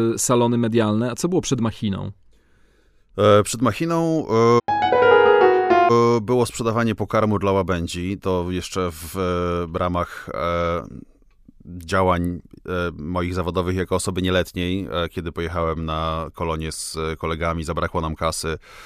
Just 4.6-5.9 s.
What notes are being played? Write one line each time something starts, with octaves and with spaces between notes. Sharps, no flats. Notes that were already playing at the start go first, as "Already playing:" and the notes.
G#5
F#5
B4
A#4
G#4
G#4
F#4
F4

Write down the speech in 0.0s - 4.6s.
e, salony medialne. A co było przed machiną? E, przed machiną